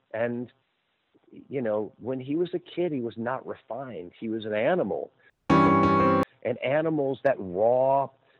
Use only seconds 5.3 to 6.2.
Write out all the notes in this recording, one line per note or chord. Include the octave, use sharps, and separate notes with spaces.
G2 E3 G3 C#4
C#4
C#4
C4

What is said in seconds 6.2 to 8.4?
And animals, that raw,